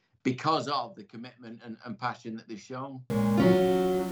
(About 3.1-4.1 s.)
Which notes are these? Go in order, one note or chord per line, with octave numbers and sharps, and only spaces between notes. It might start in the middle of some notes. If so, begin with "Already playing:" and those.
Already playing: A#2 G#3 C#4
F#3 C#4 F4